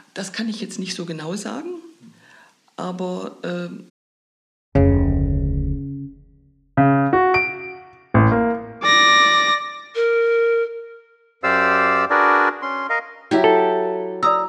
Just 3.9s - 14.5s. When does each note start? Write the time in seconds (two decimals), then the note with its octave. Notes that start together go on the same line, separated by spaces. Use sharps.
4.75 F1 D2 C#3
6.77 C#3
7.13 F#4
7.34 D7
8.14 A1
8.31 A#3
8.83 D5 A#6
9.95 A#4
11.43 F#2 G4 C5 D5 F5 E6
12.10 D4 F#4 G#4 A#4 B4 D5
12.62 C#4 C6
12.90 A#4 D#5 F5
13.31 F#3 E4 G4
13.44 A4
14.23 D5 A#5 D#6 E6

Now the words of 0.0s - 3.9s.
Das kann ich jetzt nicht so genau sagen, aber äh,